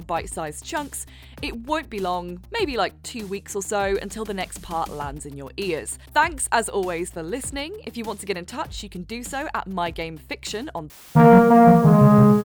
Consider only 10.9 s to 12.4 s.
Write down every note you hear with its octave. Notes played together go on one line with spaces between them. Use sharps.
D#3 A#3
F#3
A#3
F3
D#3 G#3
C#3
C3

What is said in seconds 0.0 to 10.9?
bite sized chunks, it won't be long, maybe like two weeks or so, until the next part lands in your ears. Thanks as always for listening. If you want to get in touch, you can do so at MyGameFiction on